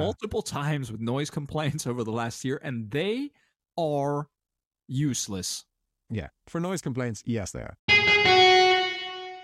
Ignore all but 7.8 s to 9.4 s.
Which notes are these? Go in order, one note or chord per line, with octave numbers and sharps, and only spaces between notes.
G#4
G#4
F#4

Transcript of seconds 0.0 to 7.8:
multiple times with noise complaints over the last year, and they are useless. Yeah, for noise complaints, yes, they are.